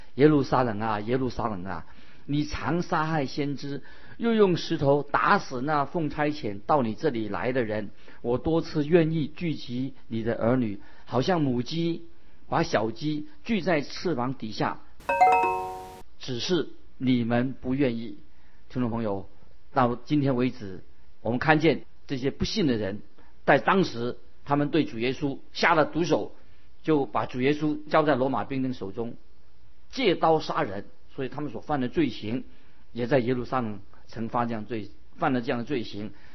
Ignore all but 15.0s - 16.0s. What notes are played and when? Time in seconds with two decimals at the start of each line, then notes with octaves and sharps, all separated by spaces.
15.09 C#5 A#5
15.21 F#5
15.27 A#4
15.32 A#5
15.43 F#4 A#5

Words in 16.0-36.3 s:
只是你们不愿意。听众朋友，到今天为止，我们看见这些不信的人，在当时他们对主耶稣下了毒手，就把主耶稣交在罗马兵丁手中，借刀杀人。所以他们所犯的罪行，也在耶路撒冷曾犯这样罪，犯了这样的罪行。